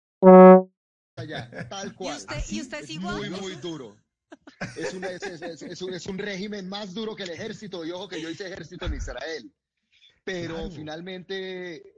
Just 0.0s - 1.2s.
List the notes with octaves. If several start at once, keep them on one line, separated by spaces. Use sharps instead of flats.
F#3